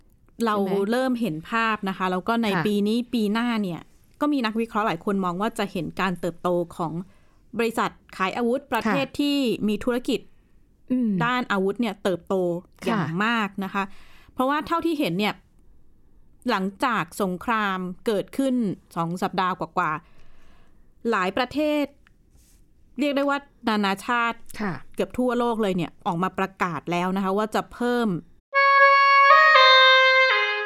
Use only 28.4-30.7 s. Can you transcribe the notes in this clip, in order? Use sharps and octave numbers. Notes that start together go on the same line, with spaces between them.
C#5
C#5
D#5
C5
G#4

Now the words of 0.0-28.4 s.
เราใช่ไหมเริ่มเห็นภาพนะคะ แล้วก็ในค่ะปีนี้ปีหน้าเนี่ยก็มีนักวิเคราะห์หลายคนมองว่าจะเห็นการเติบโตของบริษัทขายอาวุธประเทศที่มีธุรกิจอืมด้านอาวุธเนี่ยเติบโตค่ะอย่างมากนะคะเพราะว่าเท่าที่เห็นเนี่ยหลังจากสงครามเกิดขึ้นสองสัปดาห์กว่าๆหลายประเทศเรียกได้ว่านานาชาติค่ะเกือบทั่วโลกเลยเนี่ย ออกมาประกาศแล้วนะคะ ว่าจะเพิ่ม